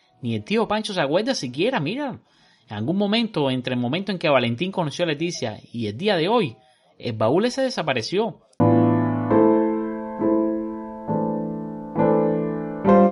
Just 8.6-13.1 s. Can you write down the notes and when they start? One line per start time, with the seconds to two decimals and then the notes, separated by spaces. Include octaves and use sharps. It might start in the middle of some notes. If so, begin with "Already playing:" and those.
Already playing: A2 E3 B3 D4 F4
9.30 A3 E4 A4 C5
10.19 A3 E4 A4 C5
11.08 E3 A3 D4 A4 C5
11.96 E3 A3 D4 A4 C5
12.85 G3 D4 F4 C5